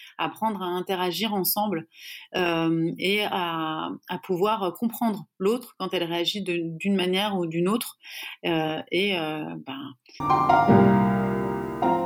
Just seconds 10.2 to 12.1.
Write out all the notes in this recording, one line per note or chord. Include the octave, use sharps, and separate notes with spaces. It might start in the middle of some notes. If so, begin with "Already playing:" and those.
Already playing: G1 F2 F3 A#5 D6
G5 C6
F5 A#5
C2 A#2 G3
F3 C4 F5 A#5